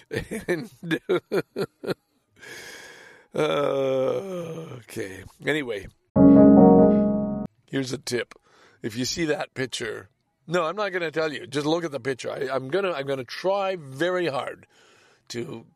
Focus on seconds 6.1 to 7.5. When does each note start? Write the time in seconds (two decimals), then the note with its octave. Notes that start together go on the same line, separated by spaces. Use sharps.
6.16 F#1 G#3 C#4
6.36 G#3 C#4
6.46 F#3
6.57 F#3 A#3
6.78 G#3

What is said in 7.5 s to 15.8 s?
Here's a tip. If you see that picture, no, I'm not going to tell you. Just look at the picture. I, am gonna I'm gonna try very hard to